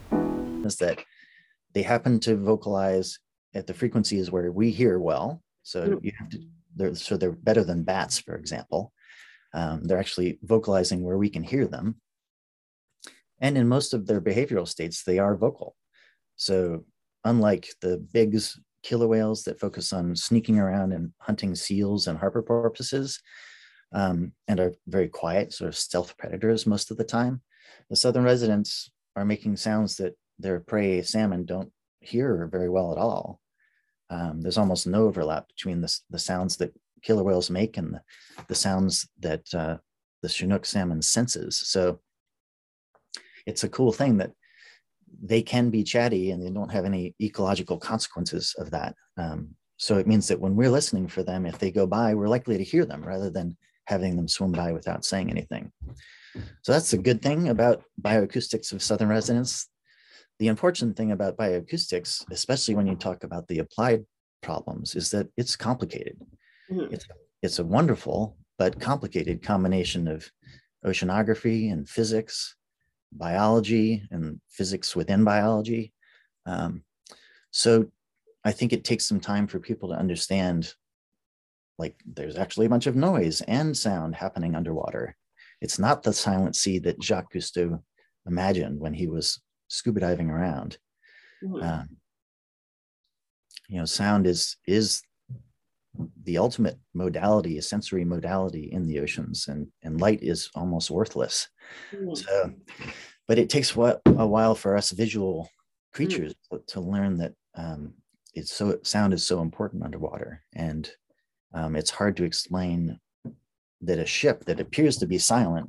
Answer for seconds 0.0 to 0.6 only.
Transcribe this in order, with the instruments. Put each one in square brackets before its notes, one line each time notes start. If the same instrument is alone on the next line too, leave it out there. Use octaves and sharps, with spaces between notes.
[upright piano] E3 G#3 D4 F#4 B4 [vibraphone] B3
[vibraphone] E4